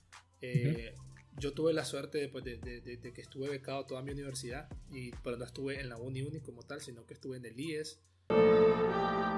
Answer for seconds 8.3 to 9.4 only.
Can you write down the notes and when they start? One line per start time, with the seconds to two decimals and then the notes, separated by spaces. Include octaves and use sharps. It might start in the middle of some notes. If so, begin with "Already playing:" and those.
Already playing: B1 A2 F3 A#3 D4 A4
8.88 G4